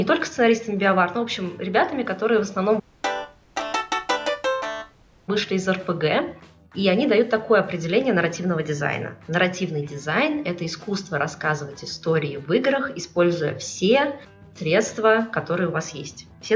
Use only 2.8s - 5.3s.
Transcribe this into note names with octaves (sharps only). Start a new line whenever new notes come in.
D3 A3 D4 G4 B4
D3 A3 D4 G4
F#4 A4
F#4 A4
D3 A3 D4 G4 B4
B4 D5
A4 C5
D3 A3 D4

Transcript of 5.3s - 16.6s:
вышли из РПГ, и они дают такое определение нарративного дизайна. Нарративный дизайн– это искусство рассказывать истории в играх, используя все средства, которые у вас есть. Все